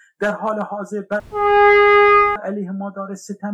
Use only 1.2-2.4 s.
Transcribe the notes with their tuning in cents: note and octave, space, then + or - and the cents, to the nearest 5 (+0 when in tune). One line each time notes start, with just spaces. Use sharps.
G#4 -20